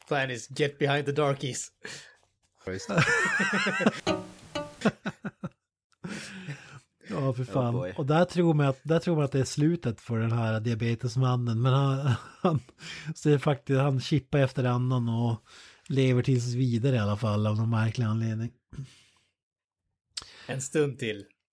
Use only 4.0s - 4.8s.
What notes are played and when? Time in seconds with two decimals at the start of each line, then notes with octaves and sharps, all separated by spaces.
4.07 F#3 D4 D#4
4.56 D4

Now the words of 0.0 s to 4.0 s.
Plan is get behind the darkies.